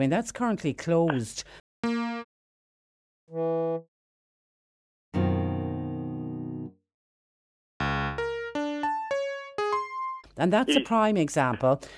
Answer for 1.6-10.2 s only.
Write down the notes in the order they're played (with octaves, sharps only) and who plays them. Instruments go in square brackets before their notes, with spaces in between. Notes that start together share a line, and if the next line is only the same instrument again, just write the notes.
[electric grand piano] A#3
[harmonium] E3
[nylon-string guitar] F#2 B2 D#3 C4 F4
[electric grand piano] C#2
A#4
D4
A5
C#5
G#4
C6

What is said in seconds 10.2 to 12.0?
And that's a prime example.